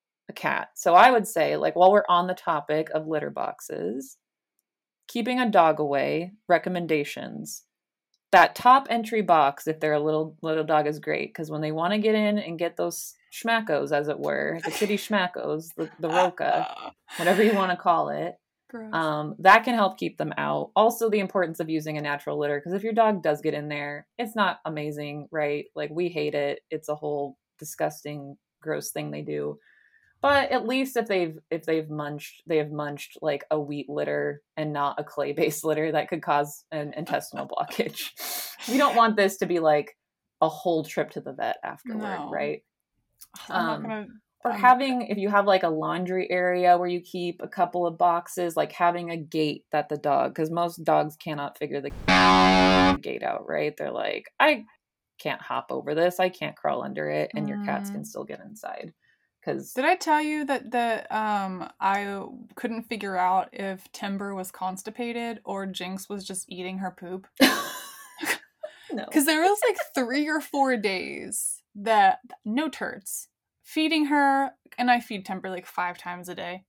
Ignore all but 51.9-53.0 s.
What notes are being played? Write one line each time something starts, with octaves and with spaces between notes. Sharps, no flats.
F#2